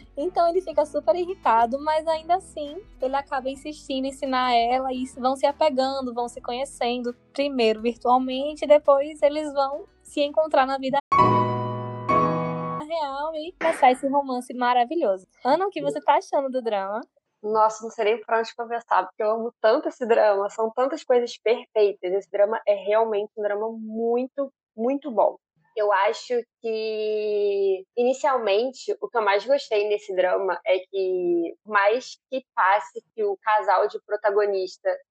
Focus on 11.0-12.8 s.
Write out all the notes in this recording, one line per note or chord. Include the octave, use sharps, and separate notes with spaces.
C#6
A#2 G#3 B3 D#4 F#4 B5
E3 B3 D#4 G#4 C#6